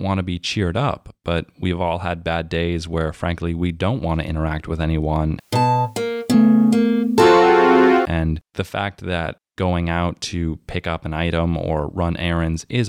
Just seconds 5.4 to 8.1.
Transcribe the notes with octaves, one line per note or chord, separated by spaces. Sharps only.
B2 A5
A#3
C#3 A3 B3
A#3
F#3 C4 F4 F#4 A4
G#4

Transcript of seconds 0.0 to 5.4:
want to be cheered up? But we've all had bad days where, frankly, we don't want to interact with anyone.